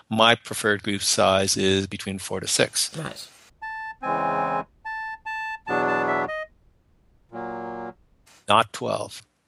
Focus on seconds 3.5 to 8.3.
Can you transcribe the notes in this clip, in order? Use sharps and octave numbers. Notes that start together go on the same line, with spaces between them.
A5
E2 C#3 E3 G#3 C4 G#5
A5
A5
E2 B2 F#3 B3 D4 A5
A5
E5
D#5
A#2 F#3 A#3